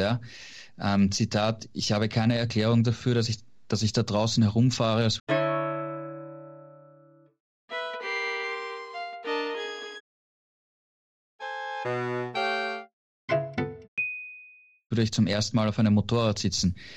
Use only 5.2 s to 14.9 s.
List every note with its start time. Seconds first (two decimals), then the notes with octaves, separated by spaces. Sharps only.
5.29 D3 E4 C#5
7.70 B4 E5
8.02 G4 A#4 B5 C7
8.46 C6
8.94 F5
9.24 D4 A#4 D#5 A5
9.57 G#4 G#6
11.40 A4 C5 G#5
11.85 B2
12.35 A3 G4 C#5 F5 G5
13.29 C#3 E4 G#4 B4 C6
13.58 B3 A4 B4
13.98 D#7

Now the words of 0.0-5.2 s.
Ja. Ähm, Zitat, ich habe keine Erklärung dafür, dass ich dass ich da draußen herumfahre, als